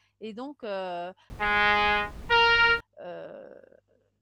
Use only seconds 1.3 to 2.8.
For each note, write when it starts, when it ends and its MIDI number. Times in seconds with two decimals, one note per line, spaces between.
1.41 2.02 56
2.30 2.73 70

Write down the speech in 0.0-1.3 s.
Et donc, euh,